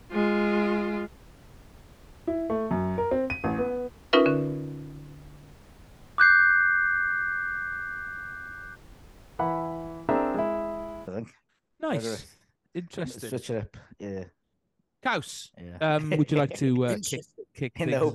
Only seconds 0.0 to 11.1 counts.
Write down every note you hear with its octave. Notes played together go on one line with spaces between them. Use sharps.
G#3 F4
E4
A3
F#2
A#4
C4
D#7
A1
B3
C#4 D#4 F4 A#4 B4 E5
D3 C#4
D6 F#6 G6 C7
E3 E4 F#5 B5
C4 D4 G#4 A#4 E5 A#5
G#3 E4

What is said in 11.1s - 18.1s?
I think. Nice, interesting. Switch it up. Yeah, Caws, yeah. um, would you like to uh, kick, Interesting. kick In things the off?